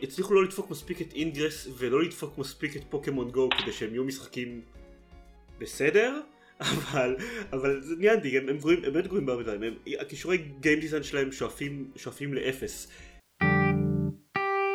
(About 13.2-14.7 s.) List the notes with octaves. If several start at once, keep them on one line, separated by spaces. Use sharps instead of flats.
F2 D3 G3 D4 G4
G4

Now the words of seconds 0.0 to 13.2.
הצליחו לא לדפוק מספיק את Ingress ולא לדפוק מספיק את פוקימון גו כדי שהם יהיו משחקים בסדר, אבל, אבל זה Niantic, הם, הם גרועים, הם באמת גרועים בהרבה דברים, הכישורי game design שלהם שואפים, שואפים לאפס.